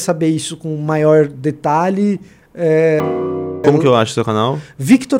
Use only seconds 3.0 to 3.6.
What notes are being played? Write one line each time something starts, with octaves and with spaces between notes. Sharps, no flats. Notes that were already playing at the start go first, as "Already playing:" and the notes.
Already playing: F#2 D#3 F#3 A#3 B4 D#5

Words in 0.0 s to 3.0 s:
saber isso com maior detalhe. É,